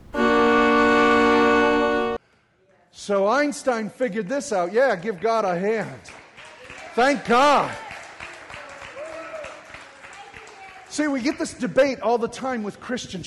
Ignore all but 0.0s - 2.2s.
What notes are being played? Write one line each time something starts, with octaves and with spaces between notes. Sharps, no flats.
A#3 D4 F#4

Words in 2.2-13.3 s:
So Einstein figured this out. Yeah, give God a hand. Thank God. See, we get this debate all the time with Christians.